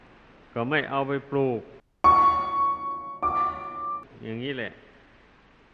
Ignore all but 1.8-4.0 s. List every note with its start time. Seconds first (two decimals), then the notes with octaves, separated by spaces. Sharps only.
2.04 C#6
3.23 D6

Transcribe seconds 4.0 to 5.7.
อย่างนี้แหละ